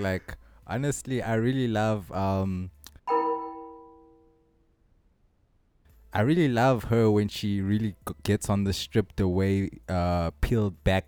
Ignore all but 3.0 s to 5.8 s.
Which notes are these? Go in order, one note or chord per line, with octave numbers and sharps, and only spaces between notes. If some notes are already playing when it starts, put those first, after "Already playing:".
E4 A#4 G5 B5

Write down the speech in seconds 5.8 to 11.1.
I really love her when she really gets on the stripped away, uh, peeled back